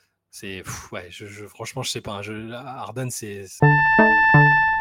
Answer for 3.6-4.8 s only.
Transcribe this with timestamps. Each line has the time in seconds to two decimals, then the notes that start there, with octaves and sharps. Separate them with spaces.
3.62 D3 A5
3.99 A3 D#4
4.34 D3